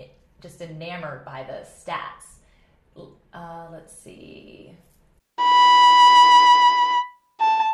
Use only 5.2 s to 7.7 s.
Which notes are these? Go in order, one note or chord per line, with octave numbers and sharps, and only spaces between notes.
B5
A5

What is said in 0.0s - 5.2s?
just enamored by the stats. Uh, let's see.